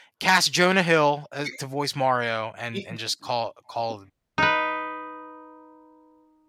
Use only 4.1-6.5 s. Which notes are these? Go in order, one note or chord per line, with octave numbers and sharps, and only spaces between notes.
D#4 B4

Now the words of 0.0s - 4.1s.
cast Jonah Hill uh, to voice Mario, and He- and just call call it a